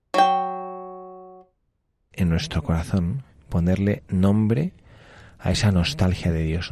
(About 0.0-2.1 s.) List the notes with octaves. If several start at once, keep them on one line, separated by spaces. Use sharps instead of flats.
F#3 G5